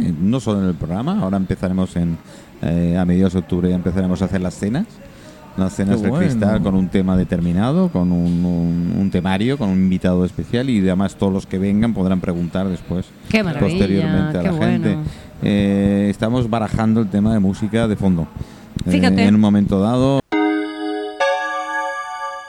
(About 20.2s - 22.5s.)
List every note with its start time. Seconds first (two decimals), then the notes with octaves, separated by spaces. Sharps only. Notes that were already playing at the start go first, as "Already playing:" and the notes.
20.32 D#4 G#4 F#5
21.20 C#5 F#5 A5 D6 G#6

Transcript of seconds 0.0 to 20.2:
no solo en el programa. Ahora empezaremos en eh, a mediados de octubre ya empezaremos a hacer las cenas. Las cenas Qué de bueno. cristal con un tema determinado, con un, un- un temario, con un invitado especial y además todos los que vengan podrán preguntar después Qué posteriormente a qué la bueno. gente. Eh, estamos barajando el tema de música de fondo. Eh, en un momento dado.